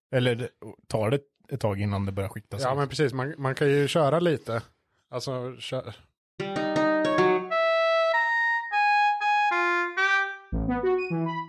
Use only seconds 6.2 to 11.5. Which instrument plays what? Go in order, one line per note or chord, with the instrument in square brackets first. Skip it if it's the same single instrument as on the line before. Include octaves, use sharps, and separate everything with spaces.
[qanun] G3
D#4
D#4
C#5
F#3
[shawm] E5
A#5
G#5
G#5
F4
G4
[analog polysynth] A1
B3
F#4
D#7
E3
B5